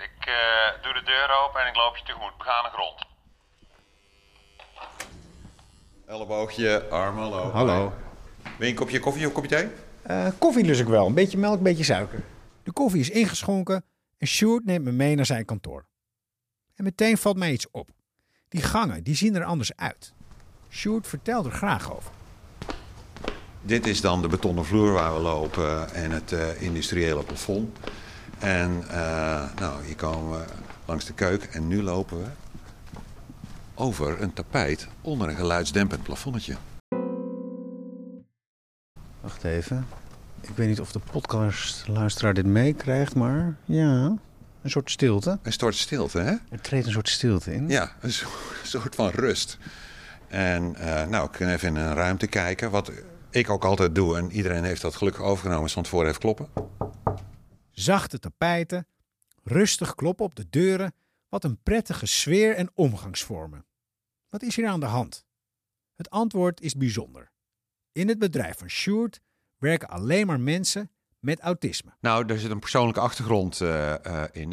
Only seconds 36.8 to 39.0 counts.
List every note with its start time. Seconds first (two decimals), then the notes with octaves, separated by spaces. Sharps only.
36.92 F#3 A3 B3 C4 B4 C5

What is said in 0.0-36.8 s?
Ik uh, doe de deur open en ik loop je tegemoet. Begane grond. Elleboogje, arm, hallo. Hallo. Wil je een kopje koffie of een kopje thee? Uh, koffie lus ik wel. Een beetje melk, een beetje suiker. De koffie is ingeschonken en Sjoerd neemt me mee naar zijn kantoor. En meteen valt mij iets op. Die gangen, die zien er anders uit. Sjoerd vertelt er graag over. Dit is dan de betonnen vloer waar we lopen en het uh, industriële plafond. En uh, nou, hier komen we langs de keuken en nu lopen we over een tapijt onder een geluidsdempend plafonnetje.